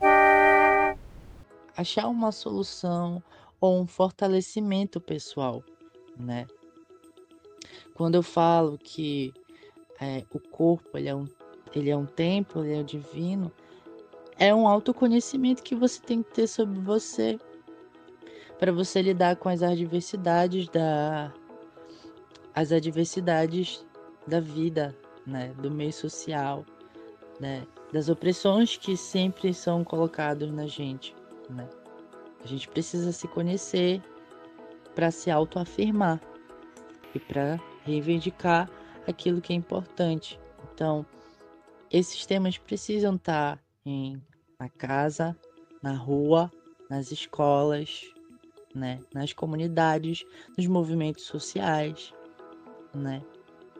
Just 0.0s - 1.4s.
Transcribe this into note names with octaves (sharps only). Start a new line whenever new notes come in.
D4 G4 D#5 G5